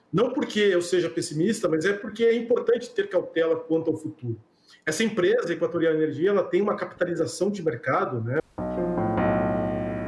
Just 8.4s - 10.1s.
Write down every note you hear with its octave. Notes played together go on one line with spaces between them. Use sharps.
B1
F3
A2
B1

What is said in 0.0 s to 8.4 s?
não porque eu seja pessimista, mas é porque é importante ter cautela quanto ao futuro. Essa empresa, Equatorial Energia, ela tem uma capitalização de mercado, né?